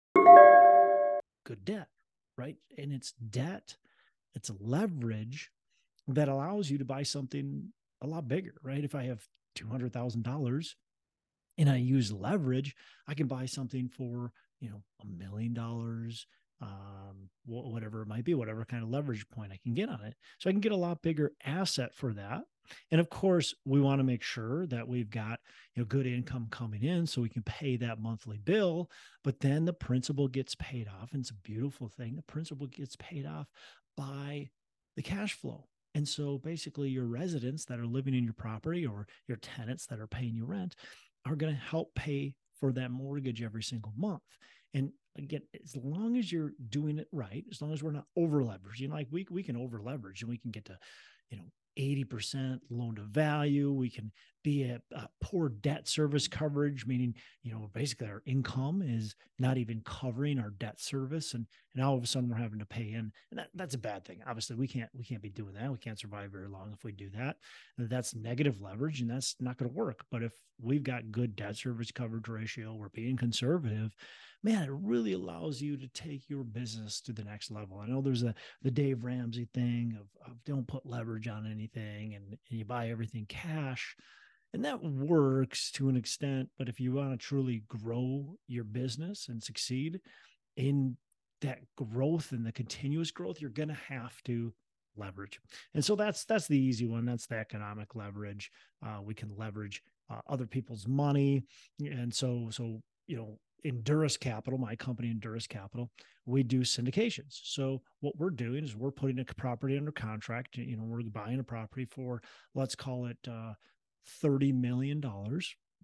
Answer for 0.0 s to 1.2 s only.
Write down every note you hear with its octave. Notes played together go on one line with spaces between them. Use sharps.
G4
F5
D5